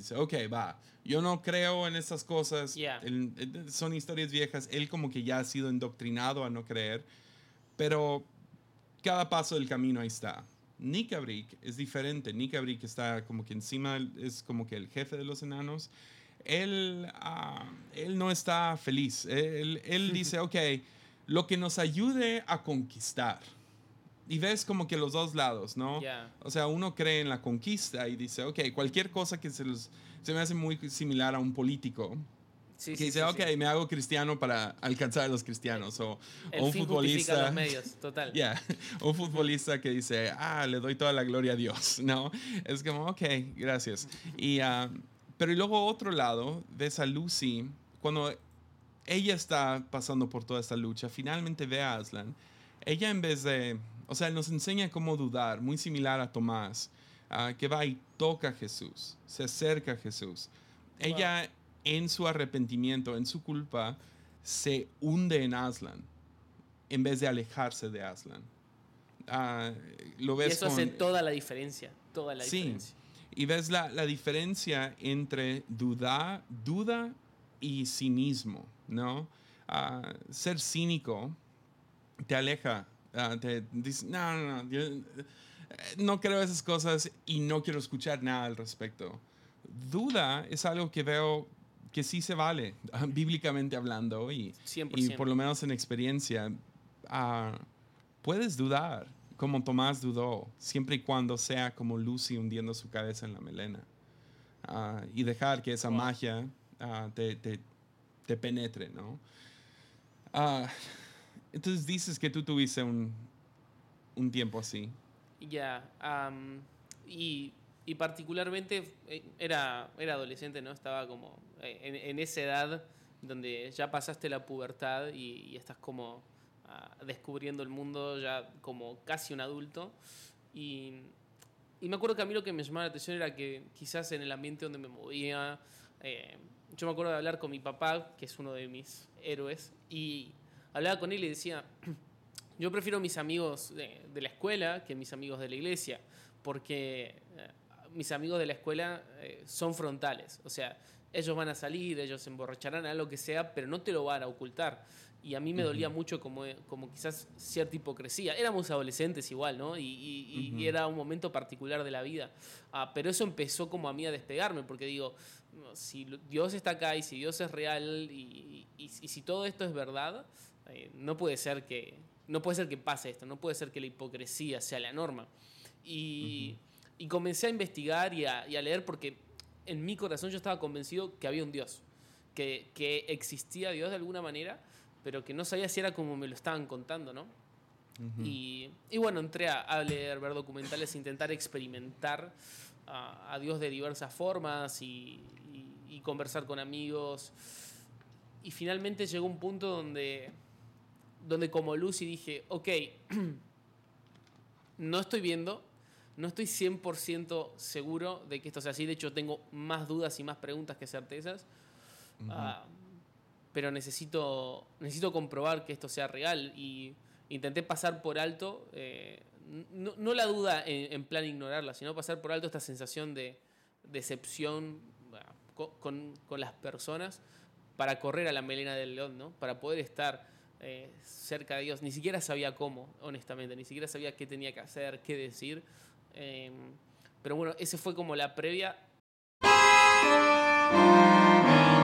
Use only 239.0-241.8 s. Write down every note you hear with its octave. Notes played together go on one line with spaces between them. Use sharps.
G#4 C5 B5 D#6 E6
D4 D5
F3 G3 D4 D#4 F4 C5
D#3 E3 B3 C#4 D4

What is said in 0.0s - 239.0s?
dice, ok, va, yo no creo en estas cosas, son historias viejas, él como que ya ha sido endoctrinado a no creer, pero cada paso del camino ahí está. Nick es diferente, Nick está como que encima, es como que el jefe de los enanos, él, ah, él no está feliz, él, él dice, ok, lo que nos ayude a conquistar y ves como que los dos lados, ¿no? O sea, uno cree en la conquista y dice, ok, cualquier cosa que se, se me hace muy similar a un político. Que dice, ok, me hago cristiano para alcanzar a los cristianos. O, un futbolista. Los medios, total. Yeah, un futbolista que dice, ah, le doy toda la gloria a Dios, ¿no? Es como, ok, gracias. Y, uh, pero y luego otro lado, ves a Lucy, cuando ella está pasando por toda esta lucha, finalmente ve a Aslan. Ella en vez de o sea, nos enseña cómo dudar, muy similar a Tomás, ah, que va y toca a Jesús, se acerca a Jesús. Ella en su arrepentimiento, en su culpa, se hunde en Aslan en vez de alejarse de Aslan. Ah, lo ves y eso hace toda la diferencia, toda la sí, Y ves la, la diferencia entre duda, duda y cinismo, ¿no? Ah, ser cínico te aleja Ah, te dice, no, no, no, eh, no creo esas cosas y no quiero escuchar nada al respecto. Duda es algo que veo que sí se vale, bíblicamente hablando, y, y por lo menos en experiencia, uh, puedes dudar, como Tomás dudó, siempre y cuando sea como Lucy hundiendo su cabeza en la melena, uh, y dejar que esa magia te, te, te, penetre, ¿no? Entonces dices que tú tuviste un, un tiempo así. Ya, y, y, particularmente eh, era, era adolescente, ¿no? Estaba como eh, en, esa edad donde ya pasaste la pubertad y, estás como ah, descubriendo el mundo ya como casi un adulto. Y, me acuerdo que a mí lo que me llamaba la atención era que quizás en el ambiente donde me movía, eh, yo me acuerdo de hablar con mi papá, que es uno de mis héroes, y hablaba con él y decía, yo prefiero mis amigos de, la escuela que mis amigos de la iglesia, porque mis amigos de la escuela eh, son frontales. O sea, ellos van a salir, ellos se emborracharán, a lo que sea, pero no te lo van a ocultar. Y a mí me dolía mucho como, como quizás cierta hipocresía. Éramos adolescentes igual, ¿no? Y, era un momento particular de la vida. Ah, pero eso empezó como a mí a despegarme, porque digo, si Dios está acá y si Dios es real y, si todo esto es verdad, eh, no puede ser que no puede ser que pase esto, no puede ser que la hipocresía sea la norma. Y, comencé a investigar y a, leer porque en mi corazón yo estaba convencido que había un Dios, que, que existía Dios de alguna manera pero que no sabía si era como me lo estaban contando, ¿no? y, bueno, entré a, leer, ver documentales, intentar experimentar a, Dios de diversas formas y, conversar con amigos. Y finalmente llegó un punto donde, donde como Lucy dije, ok, no estoy viendo, no estoy 100% seguro de que esto sea así. De hecho, tengo más dudas y más preguntas que certezas pero necesito, necesito comprobar que esto sea real y intenté pasar por alto, eh, no, la duda en, plan ignorarla, sino pasar por alto esta sensación de decepción con, las personas para correr a la melena del león, ¿no? para poder estar eh, cerca de Dios. Ni siquiera sabía cómo, honestamente, ni siquiera sabía qué tenía que hacer, qué decir. Em, pero bueno, ese fue como la previa